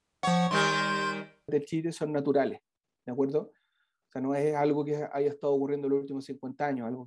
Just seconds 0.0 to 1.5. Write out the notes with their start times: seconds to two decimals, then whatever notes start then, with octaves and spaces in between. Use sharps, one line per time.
0.23 F3 C#5 F#5
0.51 D#3 G3 A#4 C6 G6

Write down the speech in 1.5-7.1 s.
de Chile son naturales, ¿de acuerdo? O sea, no es algo que haya estado ocurriendo en los últimos 50 años, algo